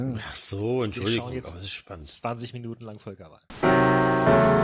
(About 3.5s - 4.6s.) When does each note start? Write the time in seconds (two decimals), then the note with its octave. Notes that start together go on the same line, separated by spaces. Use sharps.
3.63 C3 D#3 F#3
4.26 E2 C#3 F#3 A3